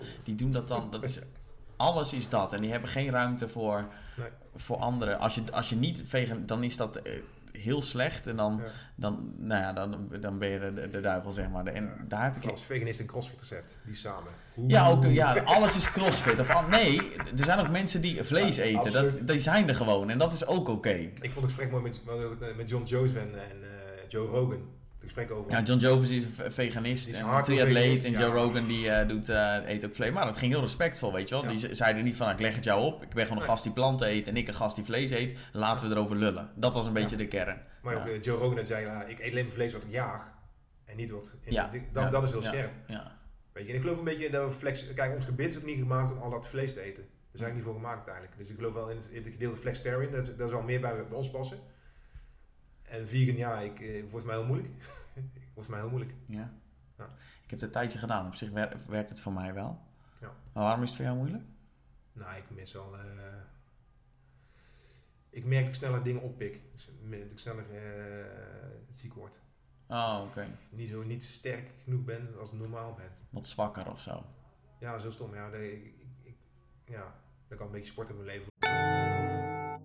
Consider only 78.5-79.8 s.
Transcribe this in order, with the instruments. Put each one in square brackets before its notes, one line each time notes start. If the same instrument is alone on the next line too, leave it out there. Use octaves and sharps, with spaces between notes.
[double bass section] G2 C3 D#3 [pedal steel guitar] A4 F#5